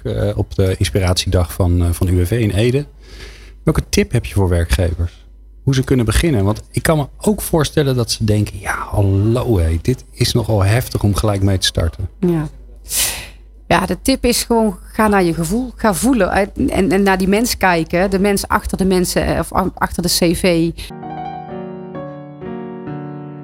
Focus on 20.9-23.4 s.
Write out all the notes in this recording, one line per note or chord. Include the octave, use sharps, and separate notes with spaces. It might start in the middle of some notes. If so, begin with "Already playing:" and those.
Already playing: D#3 F#3 A#3 G5
D#3 F#5
G5
F#5
G5
F#5
F#3 A#3 D5
D3 C#5
F#3 A#3
D3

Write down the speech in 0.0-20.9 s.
eh, op de inspiratiedag van, van UWV in Ede. Welke tip heb je voor werkgevers? Hoe ze kunnen beginnen? Want ik kan me ook voorstellen dat ze denken... Ja, hallo hé, dit is nogal heftig om gelijk mee te starten. Ja. Ja, de tip is gewoon, ga naar je gevoel. Ga voelen en, en naar die mens kijken. De mens achter de mensen, of achter de cv